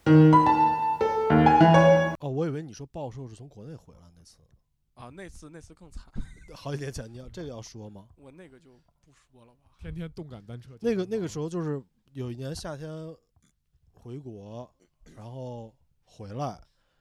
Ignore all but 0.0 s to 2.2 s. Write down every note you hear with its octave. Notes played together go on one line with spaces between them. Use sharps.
D#3
B5
A5
A4
D#2
G#5
E3
C#5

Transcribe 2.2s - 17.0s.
哦，我以为你说暴瘦是从国内回来那次。啊，那次那次更惨，好几年前，你要这个要说吗？我那个就不说了吧。天天动感单车。那个那个时候，就是有一年夏天回国，然后回来，